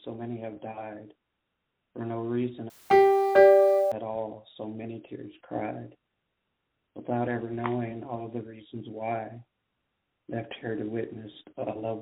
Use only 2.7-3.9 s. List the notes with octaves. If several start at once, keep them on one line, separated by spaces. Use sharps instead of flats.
G4 G5
G4 D5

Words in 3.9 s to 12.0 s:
at all, so many tears cried. Without ever knowing all the reasons why, left here to witness a loved